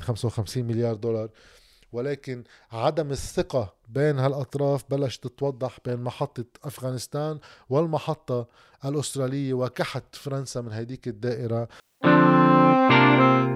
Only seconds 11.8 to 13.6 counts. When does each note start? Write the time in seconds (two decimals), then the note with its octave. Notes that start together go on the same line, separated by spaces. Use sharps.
12.03 D3 F3 C4 D4
12.89 C3 A#3 D4 F4 A#4
13.17 C4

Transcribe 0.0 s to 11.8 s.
55 مليار دولار. ولكن عدم الثقة بين هالأطراف بلش تتوضح بين محطة أفغانستان والمحطة الأسترالية وكحش فرنسا من هيديك الدائرة